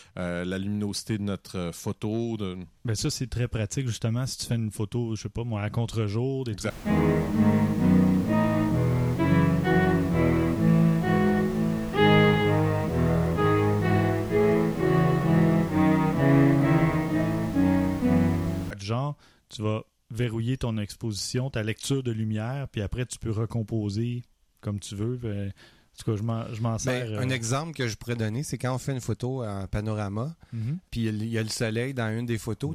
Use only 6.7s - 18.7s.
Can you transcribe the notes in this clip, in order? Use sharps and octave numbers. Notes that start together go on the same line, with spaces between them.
E2 D#3 G#3
G#2 D#3 A3
F#2 D#3 B3
A2 E3 D#4
E2 B2
F#2 C#3 E3 E4
F#2 E3 F#4
E2 B2 E4
A2 E3
G#2 E3 F#4
A2 E3
G#2 D#3 G#4
G#2 D#3
E2 B2
G#2 D#3 G#4
G#2 E3 F#4
A2 E3 G#4
E2 C#3 E3 F#4
G#2 E3
F#2 D#3
E2 C#3 E3
E2 D#3 E4
A2 E3 D#4
F#2 D#3 C#4
F#2 E3 B3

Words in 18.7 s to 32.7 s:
trucs du genre, tu vas verrouiller ton exposition, ta lecture de lumière, puis après, tu peux recomposer comme tu veux. Ben, en tout cas, je m'en- je m'en Ben, sers. euh, Un exemple que je pourrais donner, c'est quand on fait une photo en panorama, mhm. puis il y a le soleil dans une des photos.